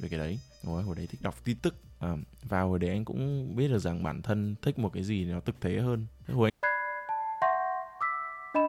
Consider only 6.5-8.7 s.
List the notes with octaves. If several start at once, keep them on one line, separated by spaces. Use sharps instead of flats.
D5 B5 F#6 G#6 C7
A5
E5 F#5 C6 C#6 G6 A#6
D6 E6 B6
D4 D#5 B5 E7